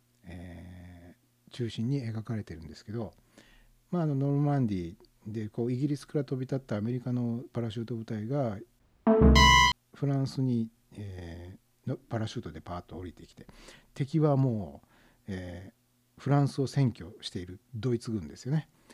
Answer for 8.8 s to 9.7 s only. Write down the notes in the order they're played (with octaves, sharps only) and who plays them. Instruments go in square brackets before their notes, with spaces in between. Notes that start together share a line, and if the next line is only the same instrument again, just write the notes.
[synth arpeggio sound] A3
C2 D#3 G#3
[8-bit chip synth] B5 C6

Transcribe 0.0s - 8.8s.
えー中心に描かれてるんですけど、まあ、あのノルマンディーでこうイギリスから飛び立ったアメリカのパラシュート部隊が